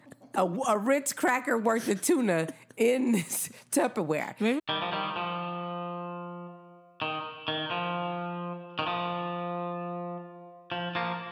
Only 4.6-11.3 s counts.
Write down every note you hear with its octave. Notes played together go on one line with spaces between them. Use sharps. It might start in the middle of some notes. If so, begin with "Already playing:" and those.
D#3 G3
F3
D#3 G3
F3
D#3
D#3
F3
D#3
F3
F3
F3 A#3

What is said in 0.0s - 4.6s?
A, a Ritz cracker worth of tuna in this Tupperware.